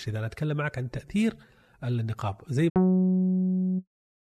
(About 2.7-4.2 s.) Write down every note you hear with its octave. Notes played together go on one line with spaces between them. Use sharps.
F#3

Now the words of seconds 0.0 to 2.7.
شيء أنا أتكلم معك عن تأثير النقاب. زي